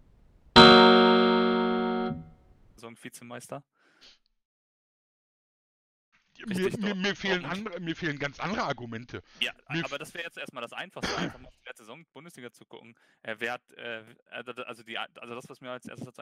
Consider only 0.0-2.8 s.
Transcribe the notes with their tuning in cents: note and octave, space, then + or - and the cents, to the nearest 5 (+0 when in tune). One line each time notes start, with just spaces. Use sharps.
F#3 +0 A#3 +0 D#4 -10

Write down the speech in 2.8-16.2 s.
Saison Vizemeister? Mir, mir, mir, fehlen andere, mir fehlen ganz andere Argumente. Ja, Mir aber das wäre jetzt erstmal das Einfachste, einfach mal auf die letzte Saison Bundesliga zu gucken. Äh, wer hat, äh, also, die, also das, was mir als erstes dazu